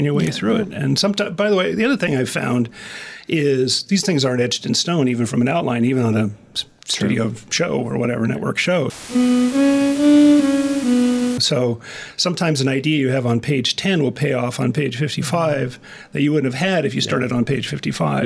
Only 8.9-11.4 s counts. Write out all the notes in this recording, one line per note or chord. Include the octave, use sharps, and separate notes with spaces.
B3
C#4
D4
C#4
B3